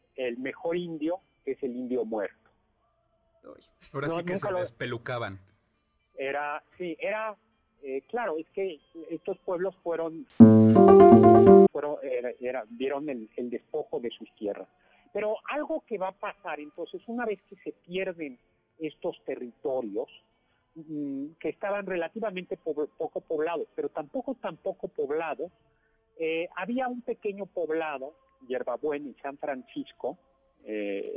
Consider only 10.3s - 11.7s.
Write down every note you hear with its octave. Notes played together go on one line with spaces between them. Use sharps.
A2
G3 F4
G4
F4
A2 G4
F4
G4
G3 F4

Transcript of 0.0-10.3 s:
el, mejor indio es el indio muerto. Ahora sí que se lo... despelucaban. Era, sí, era, eh, claro, es que estos pueblos fueron,